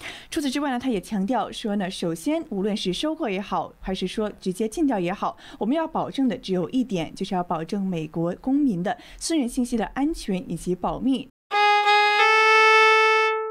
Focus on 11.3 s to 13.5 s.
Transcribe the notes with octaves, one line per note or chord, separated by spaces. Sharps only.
G#4
G#4
A4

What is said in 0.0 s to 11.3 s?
除此之外呢，他也强调说呢，首先无论是收购也好，还是说直接禁掉也好，我们要保证的只有一点，就是要保证美国公民的私人信息的安全以及保密。